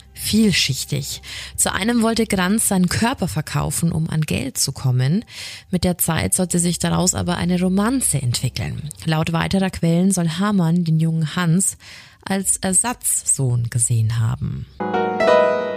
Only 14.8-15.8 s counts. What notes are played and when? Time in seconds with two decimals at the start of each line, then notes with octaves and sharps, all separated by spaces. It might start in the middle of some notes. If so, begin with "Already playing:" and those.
Already playing: G#2 F#3 G#4 B4
14.94 F#4 A#4
15.20 E5
15.27 B4 D#5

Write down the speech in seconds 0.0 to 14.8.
vielschichtig. Zu einem wollte Granz seinen Körper verkaufen, um an Geld zu kommen. Mit der Zeit sollte sich daraus aber eine Romanze entwickeln. Laut weiterer Quellen soll Hamann den jungen Hans als Ersatzsohn gesehen haben.